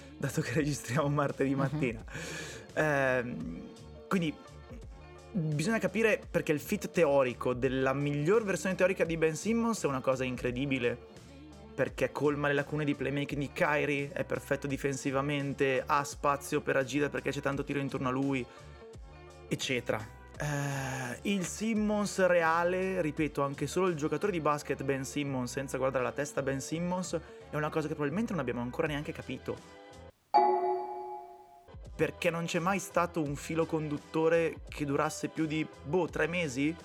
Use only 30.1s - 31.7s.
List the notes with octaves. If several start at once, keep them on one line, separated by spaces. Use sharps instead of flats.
F#4 F5 G#5